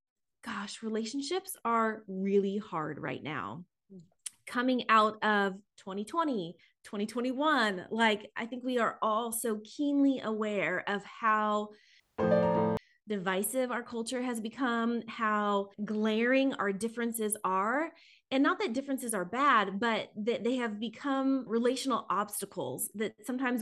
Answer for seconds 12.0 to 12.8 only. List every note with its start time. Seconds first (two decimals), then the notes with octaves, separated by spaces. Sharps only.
12.18 A2 F3 C5
12.31 D5
12.43 A#5
12.55 A2 F3 A#5